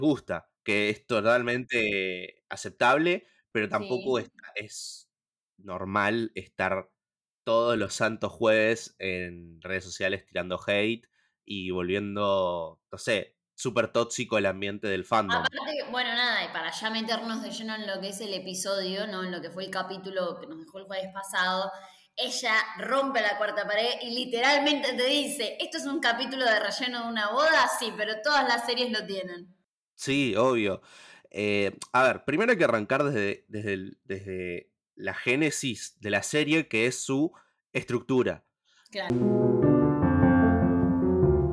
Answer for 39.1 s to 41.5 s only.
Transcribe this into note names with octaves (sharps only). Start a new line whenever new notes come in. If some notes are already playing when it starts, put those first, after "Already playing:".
Already playing: B2 F4
G#3
B2
D3 D4
D3
F2
F2
A3
F2
F2
F#3
D2 F4